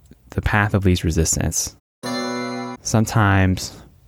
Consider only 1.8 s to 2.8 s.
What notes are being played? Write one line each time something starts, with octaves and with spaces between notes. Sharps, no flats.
B2 B4 C#5 D5 F5 G5 E6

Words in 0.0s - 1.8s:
the path of least resistance.